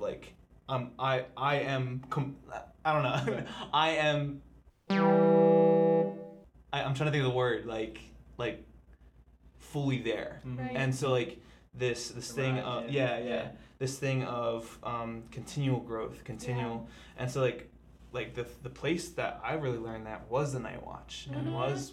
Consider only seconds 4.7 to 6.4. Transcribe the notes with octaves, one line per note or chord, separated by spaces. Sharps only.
E3 G3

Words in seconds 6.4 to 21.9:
I, I'm trying to think of the word like like fully there Mhm. Right. and so like this this thing of in. yeah, yeah Yeah. this thing of um continual growth continual and so like like the the place that I really learned that was the night watch and Mhm. was